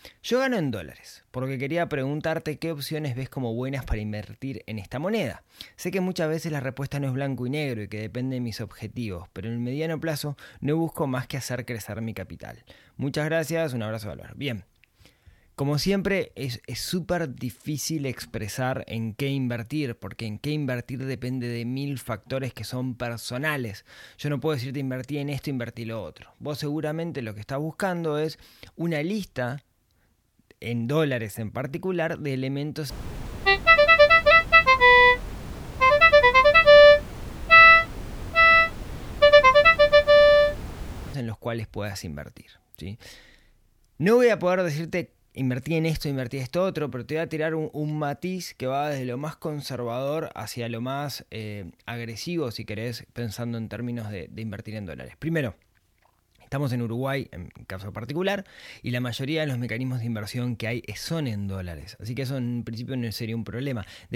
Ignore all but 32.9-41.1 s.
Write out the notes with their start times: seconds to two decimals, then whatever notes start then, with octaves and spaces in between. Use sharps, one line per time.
33.46 G4
33.67 E5
33.77 D5
33.88 E5
33.99 D5
34.10 E5
34.26 D5
34.31 E5
34.53 E5
34.67 C5
34.80 B4
35.81 C5
35.90 D5
36.01 E5
36.12 D5
36.23 B4
36.34 C5
36.44 D5
36.54 E5
36.66 D5
37.51 E5
38.36 E5
39.22 D5
39.32 D5
39.44 C5
39.54 D5
39.65 E5
39.79 D5
39.93 D5
40.08 D5